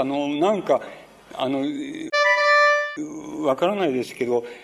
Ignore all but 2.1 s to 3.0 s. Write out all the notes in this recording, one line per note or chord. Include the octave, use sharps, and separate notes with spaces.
D5
B5
D5